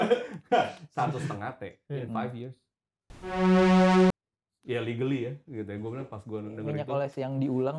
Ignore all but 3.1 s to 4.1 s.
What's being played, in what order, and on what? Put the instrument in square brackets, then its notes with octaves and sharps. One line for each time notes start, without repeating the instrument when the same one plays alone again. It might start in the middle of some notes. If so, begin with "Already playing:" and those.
[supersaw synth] F#3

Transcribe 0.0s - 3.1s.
satu setengah T in five years.